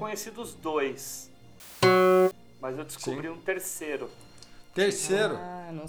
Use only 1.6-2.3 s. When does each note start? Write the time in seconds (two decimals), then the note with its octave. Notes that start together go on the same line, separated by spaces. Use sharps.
1.83 F#3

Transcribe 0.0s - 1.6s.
conhecidos dois.